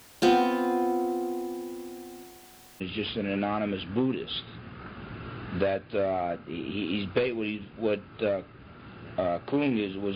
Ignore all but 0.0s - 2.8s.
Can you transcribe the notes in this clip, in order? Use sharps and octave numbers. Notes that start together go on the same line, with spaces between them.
B3 C4 F4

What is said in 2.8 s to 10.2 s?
is just an anonymous Buddhist. That uh, he, he's what, he, what uh, uh, Kung is, was